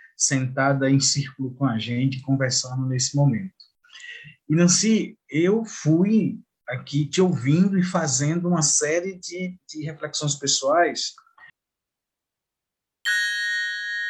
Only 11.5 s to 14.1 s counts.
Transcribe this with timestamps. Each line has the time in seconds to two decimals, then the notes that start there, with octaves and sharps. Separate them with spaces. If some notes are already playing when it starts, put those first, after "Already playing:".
13.05 F#6 G#6 A#6 G7